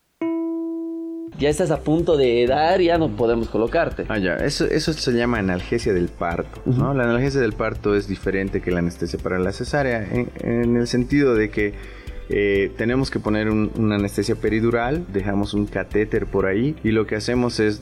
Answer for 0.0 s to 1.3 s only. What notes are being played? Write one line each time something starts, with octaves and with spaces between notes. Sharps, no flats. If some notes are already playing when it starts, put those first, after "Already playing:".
E4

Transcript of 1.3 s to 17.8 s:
ya estás a punto de dar, ya no podemos colocarte. Ah, ya, eso, eso es se llama analgesia del parto. ¿no? La analgesia del parto es diferente que la anestesia para la cesárea, en, el sentido de que eh, tenemos que poner una anestesia peridural, dejamos un catéter por ahí y lo que hacemos es